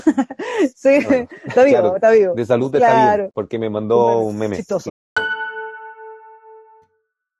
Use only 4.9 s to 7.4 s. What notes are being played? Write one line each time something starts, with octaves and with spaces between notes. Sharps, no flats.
A4 F#6